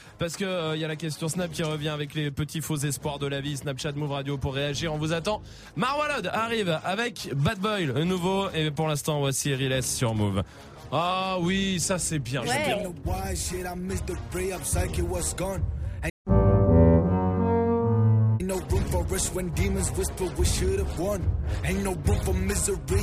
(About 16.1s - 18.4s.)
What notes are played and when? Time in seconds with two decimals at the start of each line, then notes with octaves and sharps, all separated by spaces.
16.28 A1 G2
16.65 E2
17.03 F#2 F#3
17.40 A#3
17.80 A2